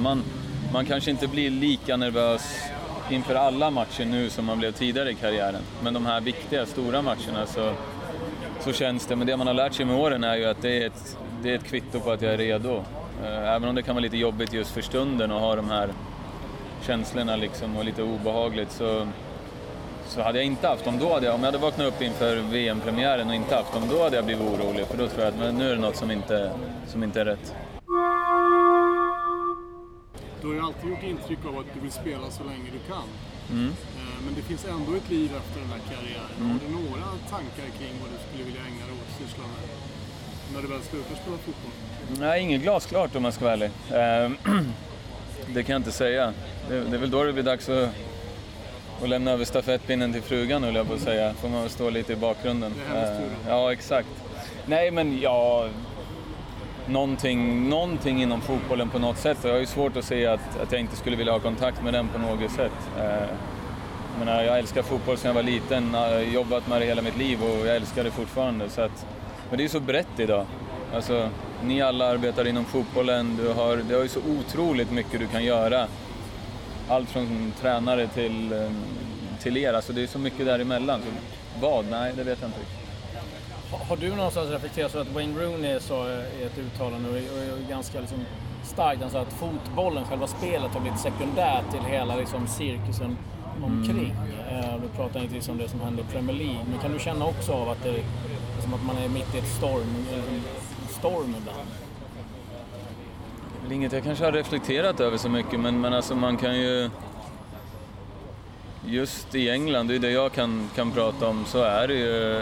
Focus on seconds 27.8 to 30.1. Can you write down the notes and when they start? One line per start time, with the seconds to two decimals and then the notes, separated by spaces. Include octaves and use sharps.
27.89 F4 C#6 D6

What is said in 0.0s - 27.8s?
Man, man kanske inte blir lika nervös inför alla matcher nu som man blev tidigare i karriären. Men de här viktiga, stora matcherna så så känns det. Men det man har lärt sig med åren är ju att det är ett, det är ett kvitto på att jag är redo. Eh, även om det kan vara lite jobbigt just för stunden att ha de här känslorna liksom och lite obehagligt så, så hade jag inte haft dem. Då hade jag, om jag hade vaknat upp inför VM-premiären och inte haft dem, då hade jag blivit orolig. För då tror jag att nu är det något som inte, som inte är rätt.